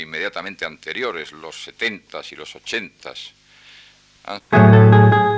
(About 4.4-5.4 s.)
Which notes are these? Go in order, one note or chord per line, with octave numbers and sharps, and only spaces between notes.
A2 F#3 A3 G#4
A4
G#4
G#4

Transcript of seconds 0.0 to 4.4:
inmediatamente anteriores, los 70s y los 80s, han